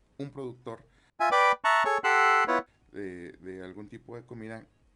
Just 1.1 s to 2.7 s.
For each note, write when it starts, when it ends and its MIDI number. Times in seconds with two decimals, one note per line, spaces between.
1.20 1.29 65
1.20 1.29 76
1.20 1.29 80
1.32 1.52 71
1.32 1.52 74
1.32 1.52 79
1.32 1.52 83
1.32 1.52 86
1.64 1.83 76
1.64 1.83 81
1.64 1.83 82
1.64 1.83 85
1.64 1.83 90
1.85 1.98 68
1.85 1.98 69
1.85 1.98 73
1.85 1.98 85
2.04 2.44 67
2.04 2.44 69
2.04 2.44 78
2.04 2.44 84
2.04 2.44 88
2.04 2.44 90
2.48 2.58 59
2.48 2.58 64
2.48 2.58 65
2.48 2.58 71
2.48 2.58 73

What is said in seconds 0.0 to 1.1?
un productor